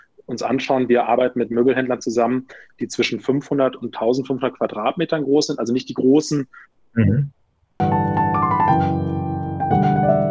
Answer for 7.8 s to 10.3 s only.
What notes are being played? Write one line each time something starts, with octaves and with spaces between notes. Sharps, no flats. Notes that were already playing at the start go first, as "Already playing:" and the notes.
Already playing: A1 G2 D3 G3 F#5
A5
A5
D6
C6
B5
A5
F#1 F#2 E3 G5
G5
E1 D2 D3 G3 F#5
F#5
F#5
D5
E5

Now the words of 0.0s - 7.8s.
uns anschauen, wir arbeiten mit Möbelhändlern zusammen, die zwischen 500 und 1500 Quadratmetern groß sind, also nicht die großen mhm.